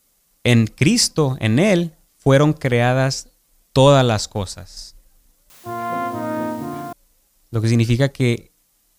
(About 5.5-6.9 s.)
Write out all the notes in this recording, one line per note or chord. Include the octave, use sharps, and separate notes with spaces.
A#2 F4
F3 C4
A#2 D#4
F3 C4
D3 F4